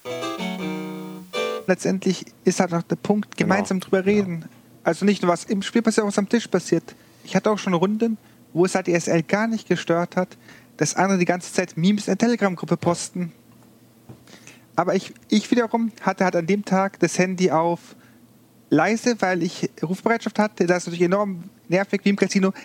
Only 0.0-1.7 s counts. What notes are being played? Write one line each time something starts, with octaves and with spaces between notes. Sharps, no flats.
B2 E4
E4 G4 G#4 C5
F#3 A3 C#4 F#5
F#2 D#3
A3 C4 F#4 G4 B4 D5